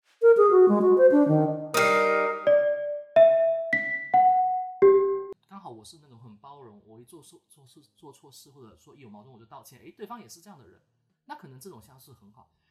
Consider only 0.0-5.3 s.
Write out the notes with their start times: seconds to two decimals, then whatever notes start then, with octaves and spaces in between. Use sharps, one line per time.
0.22 A#4
0.37 G#4
0.51 F#4
0.68 G#3
0.82 F#4
0.98 C5
1.12 D4
1.28 D#3
1.74 G3 D#4 A#4 D#6 F6 C7
2.47 D5
3.16 E5
3.73 B6
4.14 F#5
4.82 G4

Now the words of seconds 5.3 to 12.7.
刚好我是那种很包容，我一做错做事做错事，或者说一有矛盾我就道歉，诶，对方也是这样的人，那可能这种相似很好。